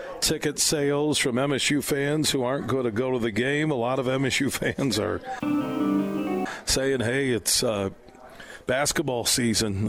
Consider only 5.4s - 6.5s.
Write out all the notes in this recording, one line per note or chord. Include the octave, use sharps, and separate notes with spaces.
C4 D4
D3 D#4
G3 D4
D3 D#4
C4
F#4